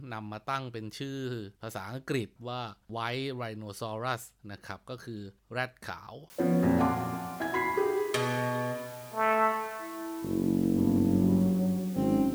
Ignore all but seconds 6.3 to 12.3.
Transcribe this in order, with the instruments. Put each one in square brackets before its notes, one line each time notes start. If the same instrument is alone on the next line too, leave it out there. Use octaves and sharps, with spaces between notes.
[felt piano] F3 B3 C#4
F2 A#2 F#3
F5 F#5 G#5 A5 C6 D6
E4 G#5 G#6
F#4 B5 B6 C7
G4 G#4
[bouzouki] B2
[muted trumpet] A3
[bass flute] E4
[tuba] F#1
[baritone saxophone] G2 [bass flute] B3
[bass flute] F#3
[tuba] G#1 [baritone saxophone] C4 [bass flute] C#4